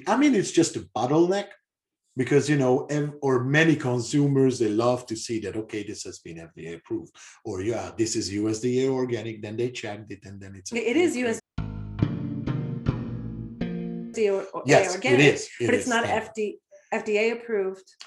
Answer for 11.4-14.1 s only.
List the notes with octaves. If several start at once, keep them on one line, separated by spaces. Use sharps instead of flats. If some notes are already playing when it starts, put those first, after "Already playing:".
G#1
A2 C#3 F3 D4
B2 D3 F3 A#3
A1 A#2 E3
F3 A#3